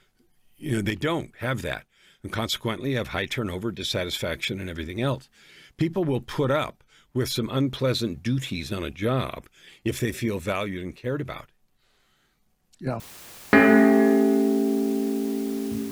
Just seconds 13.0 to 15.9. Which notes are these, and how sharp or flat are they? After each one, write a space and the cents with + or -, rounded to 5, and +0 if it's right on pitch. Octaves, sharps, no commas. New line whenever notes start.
A3 +0 C#4 -15 G4 +5